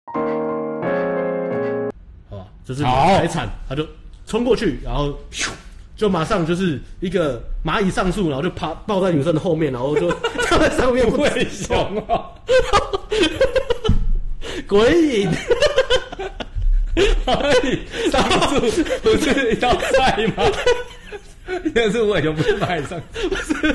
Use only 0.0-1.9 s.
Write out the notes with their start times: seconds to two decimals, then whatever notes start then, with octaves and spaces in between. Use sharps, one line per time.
0.08 A#5
0.14 D#3 A#3 C#4 C6
0.49 C6
0.82 F3 G#3 C4 C#5
1.17 C5
1.50 A#2 G#3 C4 C#5